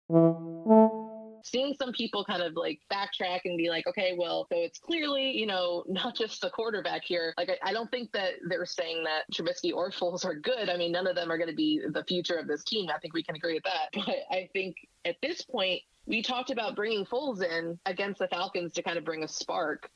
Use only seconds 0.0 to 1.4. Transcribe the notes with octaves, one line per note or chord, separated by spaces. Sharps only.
E3
A3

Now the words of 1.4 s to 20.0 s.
Seeing some people kind of like backtrack and be like, okay, well, so it's clearly you know not just the quarterback here. Like I, I don't think that they're saying that Trubisky or Foles are good. I mean, none of them are going to be the future of this team. I think we can agree with that. But I think at this point we talked about bringing Foles in against the Falcons to kind of bring a spark.